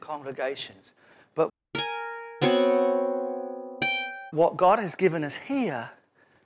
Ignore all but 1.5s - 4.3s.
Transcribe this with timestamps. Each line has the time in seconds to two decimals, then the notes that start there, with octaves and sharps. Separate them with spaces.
1.75 A#4 G#5
2.42 B3 C4 F#4 C#5
3.82 G5